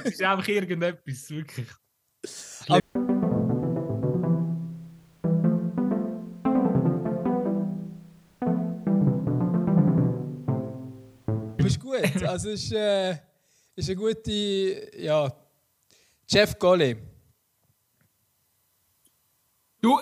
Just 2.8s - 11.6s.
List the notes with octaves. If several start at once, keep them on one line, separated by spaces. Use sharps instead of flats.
G3 B3
G3 B3
F3 A3
B2
A2 C3
B2 D3
C3 E3
C3 E3
A2 C3
B2 D3
F3
C3 E3
E3 G3
F3 A3
G3 B3
F3 A3
A3 C4
G3 B3
F3 A3
C3 E3
D3 F3
F3 A3
G3 B3
E3 G3
B3
F3 A3
E3 G3
D3
C3 E3
B2 D3
D3 F3
F3 A3
E3 G3
D3 F3
C3 E3
B2 D3
A2 C3
A2